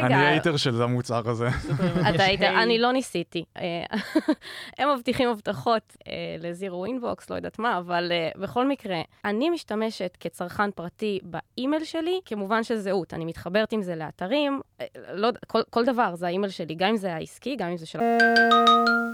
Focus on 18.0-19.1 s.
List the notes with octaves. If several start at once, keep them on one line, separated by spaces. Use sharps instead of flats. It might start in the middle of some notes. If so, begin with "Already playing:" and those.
Already playing: A#3
G6
G6
D#6
D#6
F6